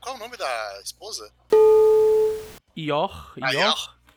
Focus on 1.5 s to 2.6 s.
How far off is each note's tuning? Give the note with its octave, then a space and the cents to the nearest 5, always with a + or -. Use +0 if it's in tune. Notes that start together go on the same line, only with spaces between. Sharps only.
A4 -25